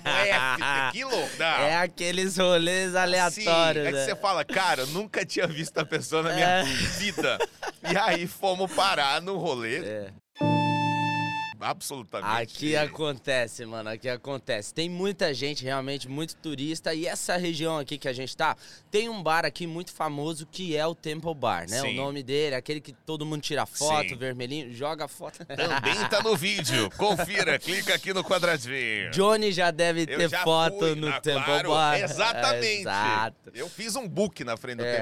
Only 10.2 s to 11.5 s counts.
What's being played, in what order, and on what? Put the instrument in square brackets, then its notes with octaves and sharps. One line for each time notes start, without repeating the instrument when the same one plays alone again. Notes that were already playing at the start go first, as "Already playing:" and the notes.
[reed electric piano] A#2 E3 D4 [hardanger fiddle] A5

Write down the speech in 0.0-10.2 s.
Que louco. Não. É aqueles rolês aleatórios. Sim, é que né? você fala, cara, eu nunca tinha visto a pessoa na minha É. vida. E aí fomos parar no rolê, É.